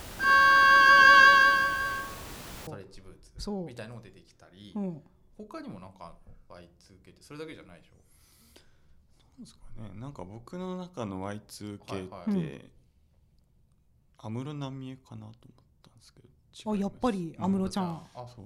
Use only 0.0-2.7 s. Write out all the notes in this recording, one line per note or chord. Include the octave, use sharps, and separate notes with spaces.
C#5 G6